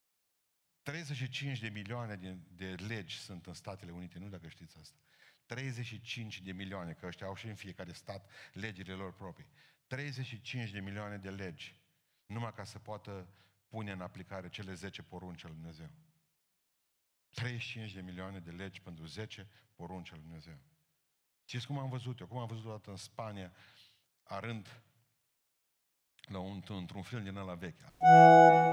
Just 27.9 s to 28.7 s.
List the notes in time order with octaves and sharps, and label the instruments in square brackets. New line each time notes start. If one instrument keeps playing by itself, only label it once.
[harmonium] E3 F#5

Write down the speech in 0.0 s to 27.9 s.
35 de milioane de, de legi sunt în Statele Unite, nu dacă știți asta. 35 de milioane, că ăștia au și în fiecare stat legile lor proprii. 35 de milioane de legi, numai ca să poată pune în aplicare cele 10 porunci al Dumnezeu. 35 de milioane de legi pentru 10 porunci al Dumnezeu. Știți cum am văzut eu? Cum am văzut odată în Spania, arând la un, într-un film din ăla vechi.